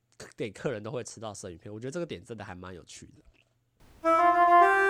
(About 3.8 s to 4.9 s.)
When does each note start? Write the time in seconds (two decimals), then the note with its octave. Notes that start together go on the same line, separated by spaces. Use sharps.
4.04 E4
4.18 F4
4.33 F4
4.47 F4
4.61 G4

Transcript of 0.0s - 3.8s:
给客人都会吃到生鱼片。我觉得这个点真的还蛮有趣的。